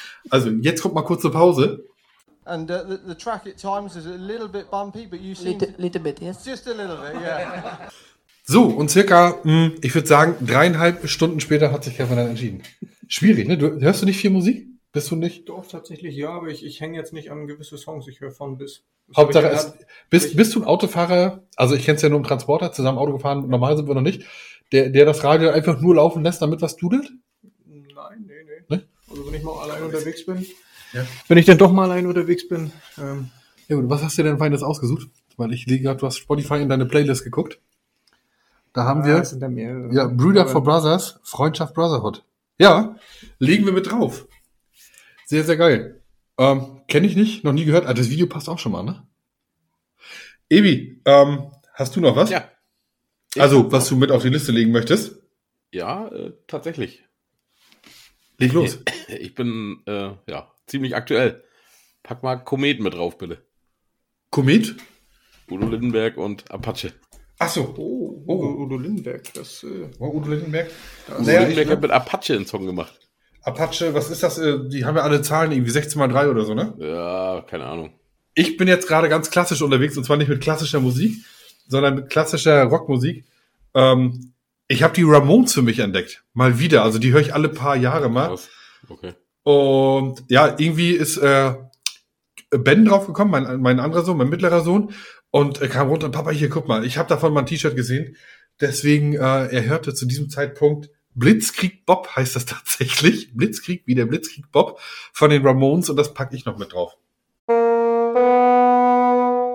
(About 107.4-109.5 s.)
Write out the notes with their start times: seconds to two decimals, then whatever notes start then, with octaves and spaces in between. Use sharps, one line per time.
107.49 A#3
108.15 B3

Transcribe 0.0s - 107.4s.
Also, jetzt kommt mal kurze Pause. And uh, the, the track at times is a little bit bumpy, but you seem Little, little bit, yes. just a little bit, yeah. So, und circa, mh, ich würde sagen, dreieinhalb Stunden später hat sich Kevin dann entschieden. Schwierig, ne? Du, hörst du nicht viel Musik? Bist du nicht? Doch, tatsächlich ja, aber ich, ich hänge jetzt nicht an gewisse Songs. Ich höre von bis. Hauptsache, es, bist, bist du ein Autofahrer, also ich kenne es ja nur im Transporter, zusammen Auto gefahren, normal sind wir noch nicht, der, der das Radio einfach nur laufen lässt, damit was dudelt? Nein, nee, nee. Ne? Also wenn ich mal allein unterwegs bin. Ja. Wenn ich dann doch mal allein unterwegs bin. Ähm, Ja, und was hast du denn Feines ausgesucht? Weil ich liege gerade, du hast Spotify in deine Playlist geguckt. Da haben ah, wir, da mehrere. ja, Brüder Aber- for Brothers, Freundschaft Brotherhood. Ja, legen wir mit drauf. Sehr, sehr geil. Ähm, Kenne ich nicht, noch nie gehört. Ah, das Video passt auch schon mal, ne? Evi, ähm, hast du noch was? Ja. Also, was du mit auf die Liste legen möchtest? Ja, äh, tatsächlich. Leg los. Ich bin, äh, ja, ziemlich aktuell. Pack mal Komet mit drauf, bitte. Komet? Udo Lindenberg und Apache. Ach so. Oh, Oh. Udo, Lindenberg. Das, äh, Oh, Udo Lindenberg. Udo Naja, Lindenberg ich- hat mit Apache einen Song gemacht. Apache, was ist das? Äh, Die haben ja alle Zahlen irgendwie 16 mal 3 oder so, ne? Ja, keine Ahnung. Ich bin jetzt gerade ganz klassisch unterwegs und zwar nicht mit klassischer Musik, sondern mit klassischer Rockmusik. Ähm, ich habe die Ramones für mich entdeckt. Mal wieder. Also die höre ich alle paar Jahre mal. Okay. Und ja, irgendwie ist äh, Ben draufgekommen, mein, mein anderer Sohn, mein mittlerer Sohn, und er kam runter und Papa, hier, guck mal, ich habe davon mal ein T-Shirt gesehen. Deswegen, äh, er hörte zu diesem Zeitpunkt Blitzkrieg Bob heißt das tatsächlich. Blitzkrieg, wie der Blitzkrieg Bob von den Ramones und das packe ich noch mit drauf.